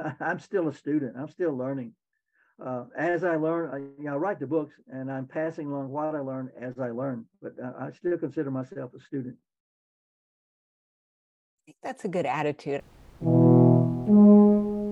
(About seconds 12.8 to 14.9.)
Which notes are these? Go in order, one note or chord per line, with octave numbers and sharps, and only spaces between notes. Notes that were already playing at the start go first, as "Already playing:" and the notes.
B2 E3
G#3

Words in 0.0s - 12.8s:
I'm still a student. I'm still learning uh, as I learn, I, you know, I write the books and I'm passing along what I learn as I learn, but uh, I still consider myself a student. That's a good attitude.